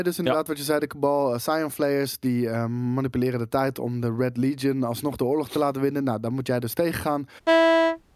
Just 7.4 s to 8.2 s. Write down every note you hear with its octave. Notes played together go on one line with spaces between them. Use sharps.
E4